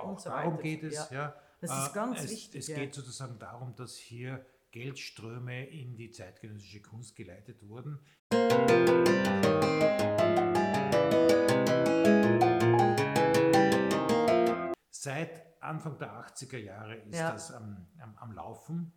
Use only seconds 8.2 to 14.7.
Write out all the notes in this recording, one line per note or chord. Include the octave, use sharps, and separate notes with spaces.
A#3 C5
C3 B4
F3 A#4
C3 B4
G3 C5
G2
D#3 C#5
C4
G#3 D#5
G#2 D#5
F3 E5
G#2 F#5
G3 G#5
C#3 G#5
E3 D5
B3 D#5
D#5
G#3 D5
C3
E3 D#5
C#4
G#3 E5
A#2
F3 F#5
A#2
G#5
G#3 G5
C#3
E3 G#5
C#3
G3 G5
C3
D#3
A#3
F3 E5
F2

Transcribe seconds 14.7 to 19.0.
Seit Anfang der 80er Jahre ist Ja. das am, am, am Laufen.